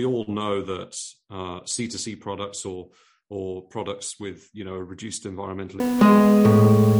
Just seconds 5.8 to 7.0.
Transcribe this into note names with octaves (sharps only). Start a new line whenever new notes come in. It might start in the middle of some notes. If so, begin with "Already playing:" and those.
Already playing: B3
G#3
A2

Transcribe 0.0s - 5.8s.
all know that uh, C2C products or or products with you know a reduced environmental